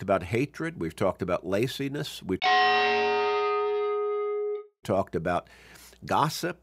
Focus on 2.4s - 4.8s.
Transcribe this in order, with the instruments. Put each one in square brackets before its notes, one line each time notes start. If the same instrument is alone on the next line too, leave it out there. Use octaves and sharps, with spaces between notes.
[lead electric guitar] G#4 F#5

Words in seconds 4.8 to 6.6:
talked about gossip,